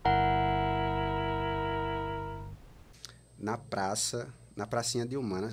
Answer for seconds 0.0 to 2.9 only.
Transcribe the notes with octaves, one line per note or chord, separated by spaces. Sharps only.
G1 E4 A#4 F#5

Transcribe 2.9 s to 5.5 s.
na praça, na pracinha de humanas